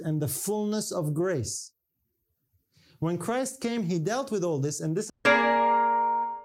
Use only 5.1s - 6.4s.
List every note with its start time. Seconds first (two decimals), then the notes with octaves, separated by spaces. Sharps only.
5.25 A#3 G#4 A#4 D5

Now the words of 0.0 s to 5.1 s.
and the fullness of grace. When Christ came, He dealt with all this, and this